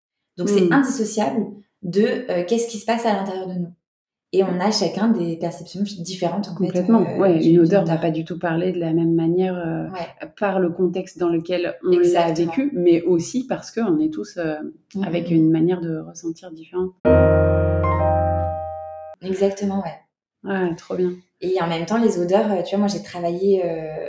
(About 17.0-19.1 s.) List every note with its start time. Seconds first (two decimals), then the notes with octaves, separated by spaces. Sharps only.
17.05 F2 D#3 C4 A#4 D#5
17.83 C6
17.91 A#5
17.99 D#5 G5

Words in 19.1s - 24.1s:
Exactement, ouais. Ouais, trop bien. Et en même temps, les odeurs, tu vois, moi j'ai travaillé